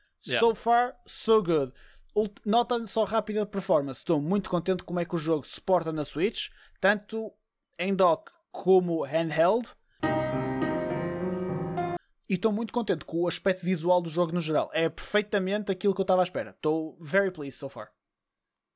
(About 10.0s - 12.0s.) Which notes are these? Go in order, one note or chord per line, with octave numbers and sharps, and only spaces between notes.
C2 D#4
C3
F3 D#4
F3
F#3
A1
F4